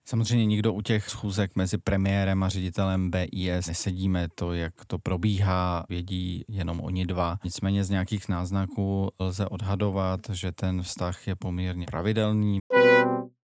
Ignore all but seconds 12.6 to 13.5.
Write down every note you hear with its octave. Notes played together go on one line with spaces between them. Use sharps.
B2 G3 C4 B4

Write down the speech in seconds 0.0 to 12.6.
Samozřejmě nikdo u těch schůzek mezi premiérem a ředitelem BIS nesedíme. To, jak to probíhá, vědí jenom oni dva. Nicméně z nějakých náznaků lze odhadovat, že ten vztah je poměrně pravidelný.